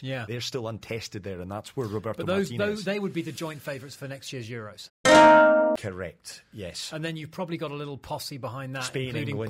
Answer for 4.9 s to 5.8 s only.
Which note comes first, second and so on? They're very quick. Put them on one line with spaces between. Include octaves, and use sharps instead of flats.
C4 D#4 A#4 A#3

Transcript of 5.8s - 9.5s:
correct, yes. And then you've probably got a little posse behind that, Spain, including England.